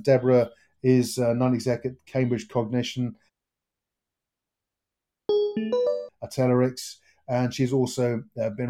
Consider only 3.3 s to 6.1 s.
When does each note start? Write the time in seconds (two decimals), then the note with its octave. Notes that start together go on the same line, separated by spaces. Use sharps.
5.29 G#4
5.57 A3
5.72 B4
5.87 D5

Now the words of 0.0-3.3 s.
Deborah is uh, non exec at Cambridge Cognition,